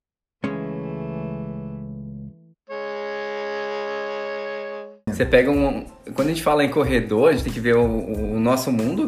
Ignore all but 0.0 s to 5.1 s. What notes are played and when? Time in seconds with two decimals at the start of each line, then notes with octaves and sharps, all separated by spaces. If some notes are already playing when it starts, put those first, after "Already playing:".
0.44 C#2 E3 G#3 A3 C#4
2.69 G#3 C#5